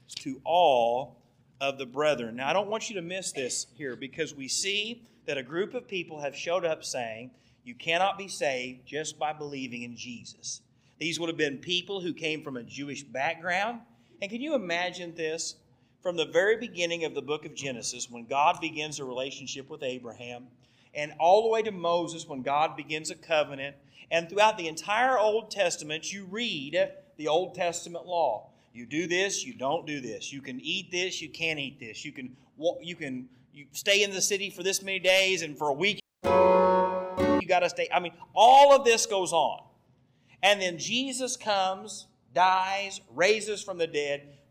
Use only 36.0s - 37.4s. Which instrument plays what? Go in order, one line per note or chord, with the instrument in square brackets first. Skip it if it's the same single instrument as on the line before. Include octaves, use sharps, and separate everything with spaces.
[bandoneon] F#3 [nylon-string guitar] A3 F4 G#4 B4
[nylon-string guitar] A3 D4 F#4 C#5